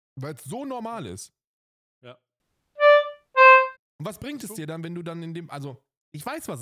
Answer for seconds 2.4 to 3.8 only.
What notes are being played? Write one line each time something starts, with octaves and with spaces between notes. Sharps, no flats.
D5
C5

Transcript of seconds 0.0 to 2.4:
weil es so normal ist. Ja.